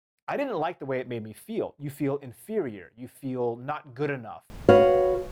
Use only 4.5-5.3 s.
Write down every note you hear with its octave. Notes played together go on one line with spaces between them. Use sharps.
F#4 B4 C#5 F5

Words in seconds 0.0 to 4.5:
I didn't like the way it made me feel. You feel inferior. You feel not good enough.